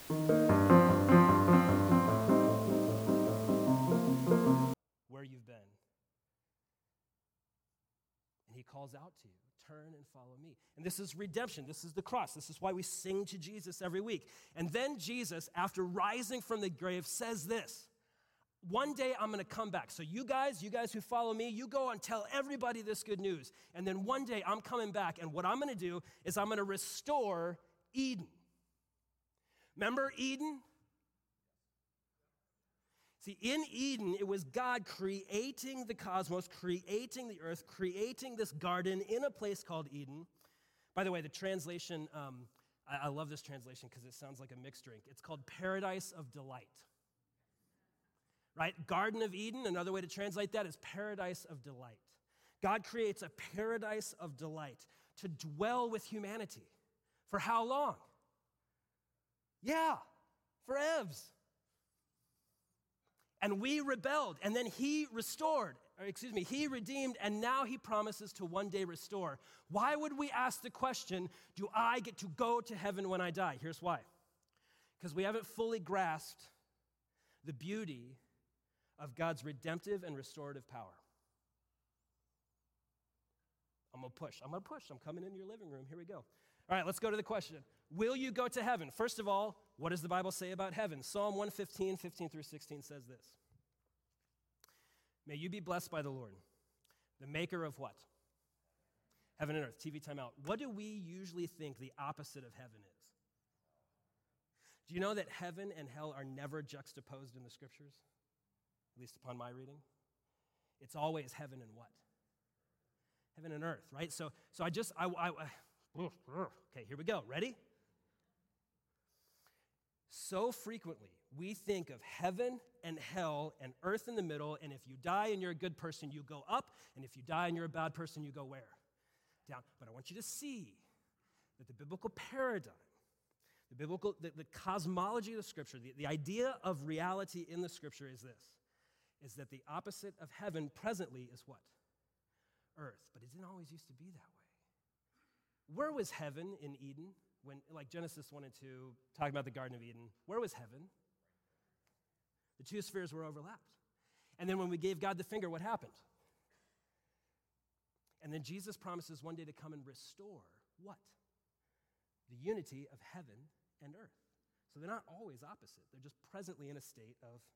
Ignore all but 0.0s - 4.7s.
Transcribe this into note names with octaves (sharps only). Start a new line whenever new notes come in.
D#3
A#3 D#4
G2
F3 C4
G2
F3 C4
G2
F3
C4
G2
F3 C4
A2
G3 C4 D#4
A2
G3 C4 D#4
A2
G3 C4 D#4
A2
G3 C4 D#4
C3
F3 A#3
C3
F3 A#3
C3